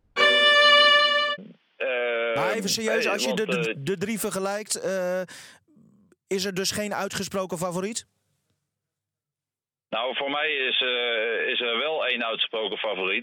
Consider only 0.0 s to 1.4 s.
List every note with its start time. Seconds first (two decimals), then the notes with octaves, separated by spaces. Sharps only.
0.17 D5